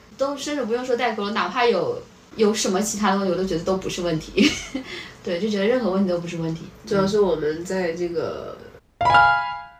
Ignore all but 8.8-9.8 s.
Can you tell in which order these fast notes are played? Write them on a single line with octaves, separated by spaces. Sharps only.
F5 B5 G#5 F6